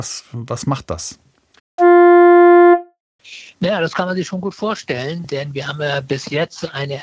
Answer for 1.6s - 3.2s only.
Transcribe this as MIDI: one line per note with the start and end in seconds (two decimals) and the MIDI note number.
1.80 2.73 65